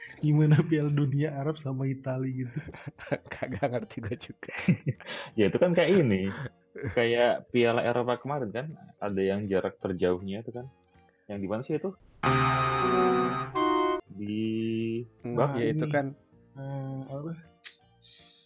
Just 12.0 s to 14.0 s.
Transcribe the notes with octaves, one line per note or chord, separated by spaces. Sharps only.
D2 C3 D#6
F#3 B3 F#4
D#4 F4 F#4 C6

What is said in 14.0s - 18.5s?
Di Nah, ya itu kan uh, apa?